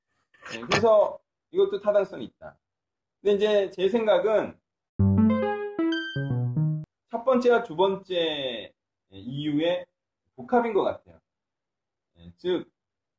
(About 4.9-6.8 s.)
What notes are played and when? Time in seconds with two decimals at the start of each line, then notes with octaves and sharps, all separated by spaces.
4.99 G2
5.18 A3
5.30 C5
5.42 G#4
5.79 E4
5.92 G6
6.16 C#3
6.30 B2
6.56 D#3